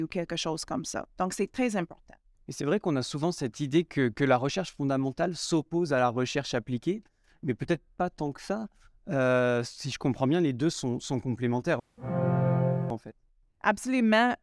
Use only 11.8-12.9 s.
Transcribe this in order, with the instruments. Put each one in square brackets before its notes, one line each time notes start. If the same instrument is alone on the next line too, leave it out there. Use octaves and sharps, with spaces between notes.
[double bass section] A2 C3 F3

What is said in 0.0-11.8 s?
ou quelque chose comme ça. Donc, c'est très important. Et c'est vrai qu'on a souvent cette idée que, la recherche fondamentale s'oppose à la recherche appliquée, mais peut-être pas tant que ça. Euh, si je comprends bien, les deux sont, sont complémentaires